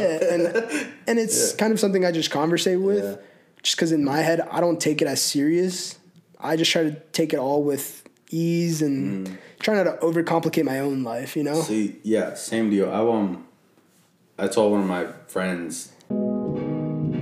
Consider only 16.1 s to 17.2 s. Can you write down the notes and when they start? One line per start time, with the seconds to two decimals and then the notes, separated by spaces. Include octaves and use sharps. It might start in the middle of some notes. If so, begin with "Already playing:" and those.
Already playing: B2 G#3 B3
16.43 D#3 G#3 B3
17.01 C3 D#3 F#3 A#3